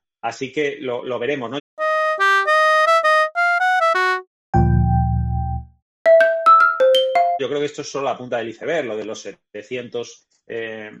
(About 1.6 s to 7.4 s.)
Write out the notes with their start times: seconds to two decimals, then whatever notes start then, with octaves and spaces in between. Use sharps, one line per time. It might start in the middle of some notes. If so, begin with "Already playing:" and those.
1.79 D#5
2.20 G4
2.47 D#5
2.87 E5
3.04 D#5
3.36 F5
3.60 F#5
3.80 E5
3.95 F#4
4.54 D2 A#2 F3 G5
6.06 E5
6.21 G6
6.46 E6
6.60 F6
6.80 C5
6.95 G7
7.15 F5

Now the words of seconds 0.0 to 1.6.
Así que lo, lo, veremos, ¿no?